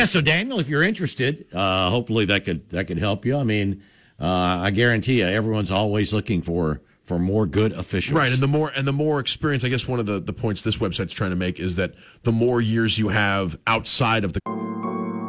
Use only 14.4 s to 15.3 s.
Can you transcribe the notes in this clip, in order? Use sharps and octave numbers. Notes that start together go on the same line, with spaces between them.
A2 F#3 A#3 C6
A2 F#3 A#3 C#6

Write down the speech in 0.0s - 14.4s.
Yeah, so Daniel, if you're interested, uh, hopefully that could that could help you. I mean, uh, I guarantee you, everyone's always looking for for more good officials. Right, and the more and the more experience, I guess one of the, the points this website's trying to make is that the more years you have outside of the